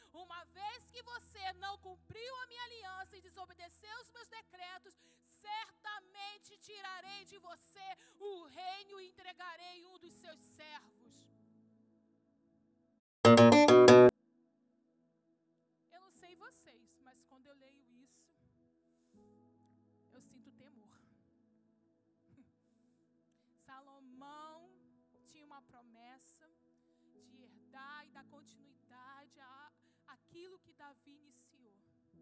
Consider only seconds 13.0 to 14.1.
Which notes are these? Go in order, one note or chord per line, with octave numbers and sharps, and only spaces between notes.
A#2
A#2
D4
B2
B2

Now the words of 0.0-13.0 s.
Uma vez que você não cumpriu a minha aliança e desobedeceu os meus decretos, certamente tirarei de você o reino e entregarei um dos seus servos.